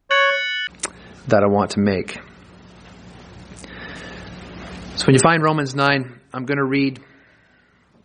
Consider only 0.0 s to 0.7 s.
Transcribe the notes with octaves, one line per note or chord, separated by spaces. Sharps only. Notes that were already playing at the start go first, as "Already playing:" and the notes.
C#5 F#6 A6 C#7 F#7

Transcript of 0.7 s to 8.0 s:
that I want to make. So when you find Romans 9, I'm going to read